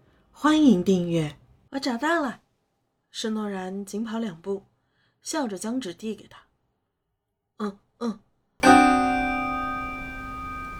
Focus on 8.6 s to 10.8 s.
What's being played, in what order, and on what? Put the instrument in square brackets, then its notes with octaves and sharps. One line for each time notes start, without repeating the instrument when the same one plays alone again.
[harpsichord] C4 [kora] D4 F#4 [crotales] D#6 G6 D7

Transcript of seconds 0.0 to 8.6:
欢迎订阅。我找到了，施诺然紧跑两步，笑着将纸递给他。嗯嗯，